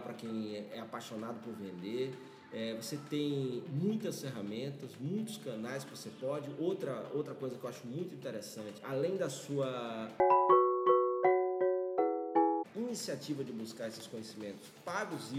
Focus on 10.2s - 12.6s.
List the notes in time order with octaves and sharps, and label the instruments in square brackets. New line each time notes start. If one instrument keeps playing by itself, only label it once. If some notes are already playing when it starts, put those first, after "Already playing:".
Already playing: [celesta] F#4 C#5 F#5 G#5
B5
F#4 B4 C#6
F#4 B4 C#6
F#4 C#5 F#5
F#4 C#5
E4 G#4 B4 F#5
E4 G#4 B4 G#5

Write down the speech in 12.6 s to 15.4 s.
iniciativa de buscar esses conhecimentos pagos e